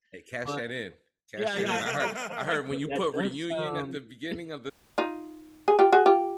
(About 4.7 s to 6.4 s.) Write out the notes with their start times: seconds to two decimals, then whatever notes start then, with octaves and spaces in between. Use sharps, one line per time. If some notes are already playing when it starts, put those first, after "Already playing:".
4.98 D#4 F4
5.68 G#4
5.79 F4 G4
5.92 F#4 G#4
6.06 F4 G4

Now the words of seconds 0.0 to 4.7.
Hey, cash But- that in. Cash Yeah, that in. I heard, I heard when you That put does reunion at the beginning of the